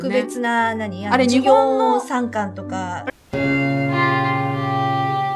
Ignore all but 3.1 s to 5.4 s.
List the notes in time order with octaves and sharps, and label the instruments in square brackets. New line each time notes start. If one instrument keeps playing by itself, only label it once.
[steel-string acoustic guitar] A#2 C#3 [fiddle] F5
[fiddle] F4 G4
G4